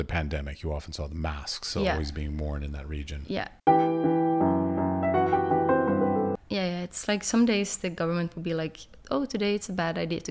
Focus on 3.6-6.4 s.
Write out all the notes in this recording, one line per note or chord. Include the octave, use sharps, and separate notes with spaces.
E3 G4 G5
E3
F#2
F#2
E5
E3 F#4 F#5
F#5
G4 G5
E3 G4 G5
C4 C5
G2 C5
B4
A4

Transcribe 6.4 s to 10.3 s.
yeah, yeah. It's like some days the government will be like, "Oh, today it's a bad idea to